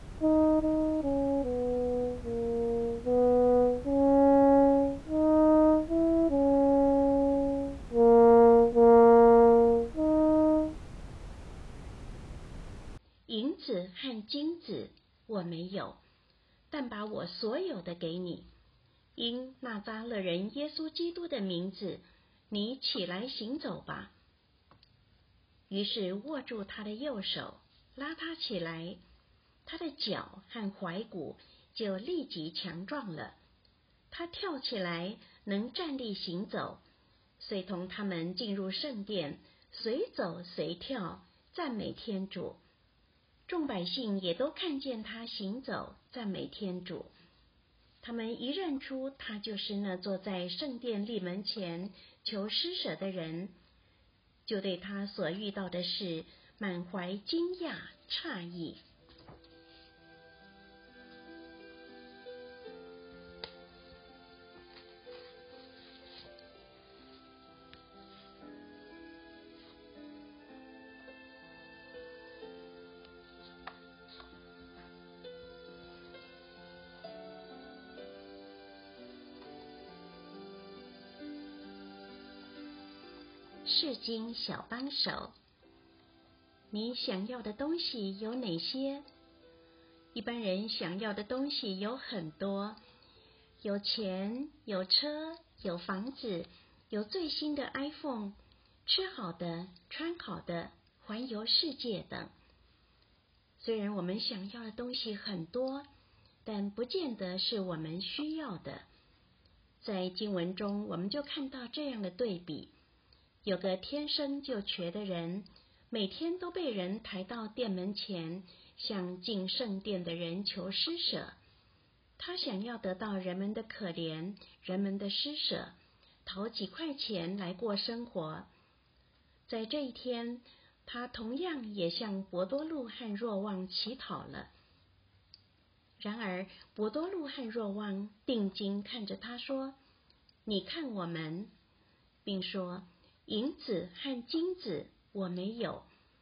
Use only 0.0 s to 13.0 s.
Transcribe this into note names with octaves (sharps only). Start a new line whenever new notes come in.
D#4
D#4
C#4
B3
A#3
B3
C#4
D#4
E4
C#4
A#3
A#3
D#4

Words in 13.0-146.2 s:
：“银子和金子我没有，但把我所有的给你。因那扎勒人耶稣基督的名字，你起来行走吧。”于是握住他的右手，拉他起来。他的脚和踝骨就立即强壮了，他跳起来能站立行走，随同他们进入圣殿，随走随跳，赞美天主。众百姓也都看见他行走，赞美天主。他们一认出他就是那坐在圣殿立门前求施舍的人，就对他所遇到的事满怀惊讶诧异。世经小帮手，你想要的东西有哪些？一般人想要的东西有很多，有钱、有车、有房子、有最新的 iPhone、吃好的、穿好的、环游世界等。虽然我们想要的东西很多，但不见得是我们需要的。在经文中，我们就看到这样的对比。有个天生就瘸的人，每天都被人抬到殿门前，向进圣殿的人求施舍。他想要得到人们的可怜，人们的施舍，讨几块钱来过生活。在这一天，他同样也向博多禄和若望乞讨了。然而，博多禄和若望定睛看着他说：“你看我们，并说。”银子和金子我没有，